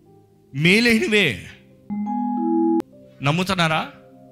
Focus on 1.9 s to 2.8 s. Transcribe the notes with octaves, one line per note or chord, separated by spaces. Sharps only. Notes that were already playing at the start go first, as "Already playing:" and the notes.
Already playing: G#3
B3 G#5
E4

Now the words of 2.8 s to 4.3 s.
నమ్ముతున్నారా?